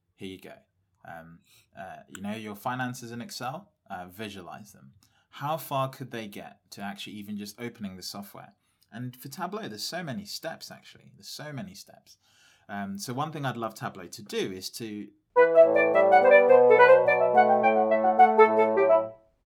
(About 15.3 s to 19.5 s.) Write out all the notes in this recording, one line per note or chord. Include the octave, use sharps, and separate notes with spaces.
E3 B4
E5
A2
D5
G3 E5
F#5
B3 C5
D5
B2 C5
A4
F#3 B4
C5
B2 D5
E5
A3 F#5
G5
A2 G5
F#5
A3 E5
F#5
A3 F#5
A4
A2
A4
F#3 G4
E4